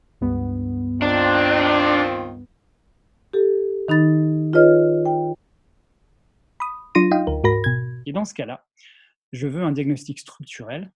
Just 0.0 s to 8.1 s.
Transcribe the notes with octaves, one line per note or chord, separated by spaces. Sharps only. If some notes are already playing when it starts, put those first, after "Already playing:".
C#2 G2 B3
D#3 C4 D4 F4
G4 A4
D#3 D#4 B5 A6
F4 G#4 B4 C#5 D#5 F6
G5
B5 D#6
F#3 D4 F4 C6 A#6 D#7
D#4 D#5 F5 G5
D2 A#4
G#2 F#4 A#4 B5 A#6
B2 G#6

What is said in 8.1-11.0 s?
Et dans ce cas-là, je veux un diagnostic structurel,